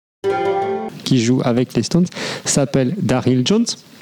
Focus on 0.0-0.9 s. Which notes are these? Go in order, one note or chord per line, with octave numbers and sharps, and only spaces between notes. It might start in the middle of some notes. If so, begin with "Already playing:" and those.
G3
F3
G3
A3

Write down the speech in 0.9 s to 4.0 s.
qui joue avec les Stones s'appelle Daryl Jones